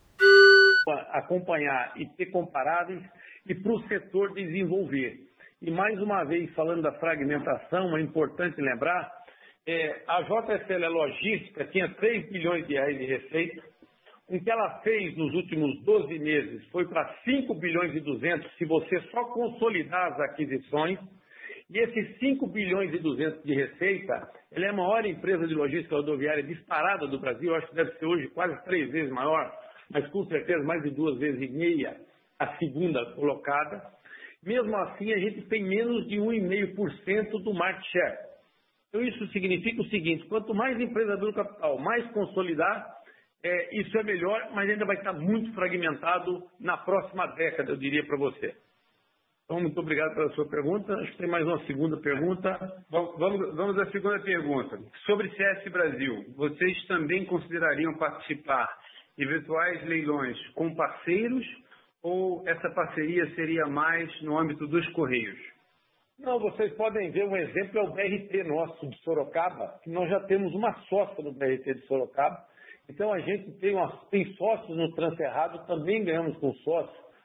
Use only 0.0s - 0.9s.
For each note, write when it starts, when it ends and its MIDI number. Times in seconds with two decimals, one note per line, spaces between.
0.20 0.68 67
0.20 0.81 90